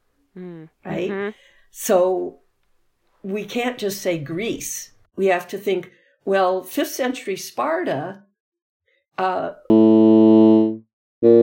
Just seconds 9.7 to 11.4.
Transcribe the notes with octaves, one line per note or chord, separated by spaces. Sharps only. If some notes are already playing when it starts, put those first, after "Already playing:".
Already playing: A2
A#2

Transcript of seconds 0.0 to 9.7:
Mm-hmm. Right? Mm-hmm. So we can't just say Greece. We have to think, well, fifth century Sparta, uh,